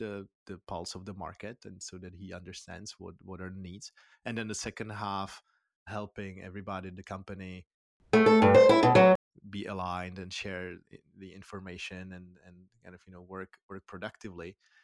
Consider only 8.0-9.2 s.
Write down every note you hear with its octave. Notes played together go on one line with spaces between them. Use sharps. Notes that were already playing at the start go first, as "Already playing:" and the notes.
A3
A4
G2
C5
E4
B2
F#3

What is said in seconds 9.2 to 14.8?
be aligned and share the information and and kind of you know work work productively.